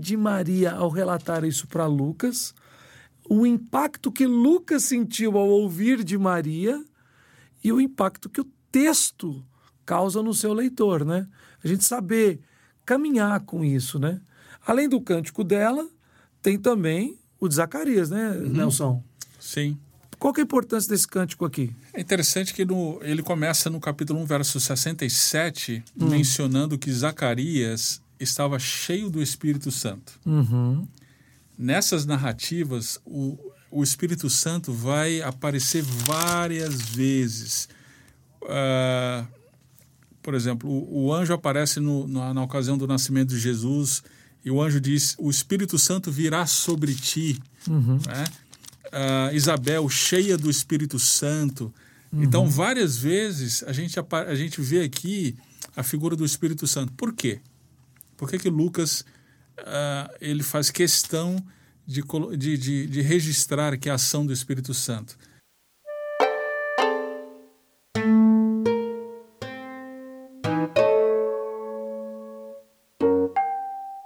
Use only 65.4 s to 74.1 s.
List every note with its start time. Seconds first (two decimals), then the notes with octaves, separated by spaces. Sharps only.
65.87 D5
66.20 A4 C5 G5
66.78 C4 G#4 A4
67.95 A3
68.66 A#4
69.42 C4
70.44 E3 D#4
70.76 A3 C#5 D#5
73.00 F#2 C#4 A#4
73.36 G5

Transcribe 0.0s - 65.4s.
de Maria ao relatar isso para Lucas, o impacto que Lucas sentiu ao ouvir de Maria e o impacto que o texto causa no seu leitor, né? A gente saber caminhar com isso, né? Além do cântico dela, tem também o de Zacarias, né, uhum. Nelson? Sim. Qual que é a importância desse cântico aqui? É interessante que no, ele começa no capítulo 1, verso 67, hum. mencionando que Zacarias estava cheio do Espírito Santo. Uhum nessas narrativas, o, o Espírito Santo vai aparecer várias vezes. Uh, por exemplo, o, o anjo aparece no, na, na, ocasião do nascimento de Jesus e o anjo diz: O Espírito Santo virá sobre ti. Uhum. Né? Uh, Isabel, cheia do Espírito Santo. Uhum. Então, várias vezes a gente, a gente vê aqui a figura do Espírito Santo. Por quê? Por que, que Lucas uh, ele faz questão de, de, de, de registrar que a ação do Espírito Santo.